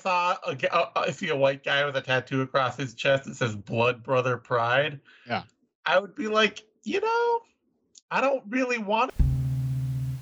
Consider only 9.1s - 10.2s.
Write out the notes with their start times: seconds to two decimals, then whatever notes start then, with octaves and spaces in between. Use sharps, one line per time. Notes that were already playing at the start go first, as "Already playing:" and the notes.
9.19 D2 C3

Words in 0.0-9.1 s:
saw a, g- uh, I see a white guy with a tattoo across his chest that says "Blood Brother Pride." Yeah. I would be like, you know, I don't really want